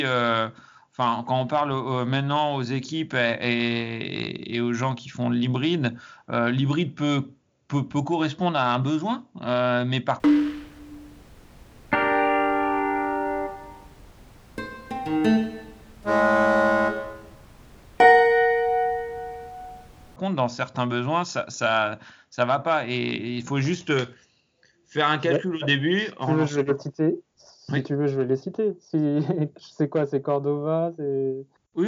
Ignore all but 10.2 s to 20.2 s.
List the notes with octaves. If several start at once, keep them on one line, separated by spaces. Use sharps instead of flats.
D4
D4 G4 A#4
C5
C4
D#3
A3
A2 G#3
A#4 F#5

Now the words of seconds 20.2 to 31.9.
contre, dans certains besoins, ça, ça, ça va pas. Et il faut juste faire un calcul au début. En... Je vais les citer. Si tu veux, je vais les citer. Si... C'est quoi? C'est Cordova oui,